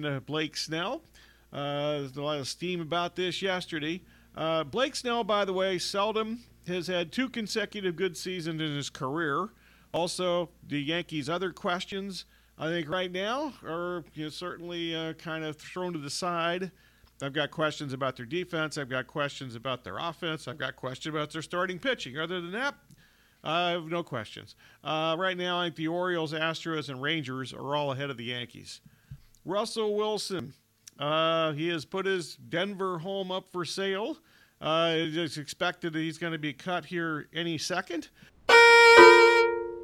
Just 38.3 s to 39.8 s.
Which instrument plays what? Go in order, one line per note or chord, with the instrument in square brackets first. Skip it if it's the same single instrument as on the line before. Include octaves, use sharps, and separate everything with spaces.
[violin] A#4 [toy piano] C5
[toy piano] F4 A4 C#5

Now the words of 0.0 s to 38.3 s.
uh, Blake Snell? Uh, there's a lot of steam about this yesterday. Uh, Blake Snell, by the way, seldom has had two consecutive good seasons in his career. Also, the Yankees' other questions, I think, right now are you know, certainly uh, kind of thrown to the side. I've got questions about their defense. I've got questions about their offense. I've got questions about their starting pitching. Other than that, I have no questions. Uh, right now, I think the Orioles, Astros, and Rangers are all ahead of the Yankees. Russell Wilson, uh, he has put his Denver home up for sale. Uh, it's expected that he's going to be cut here any second.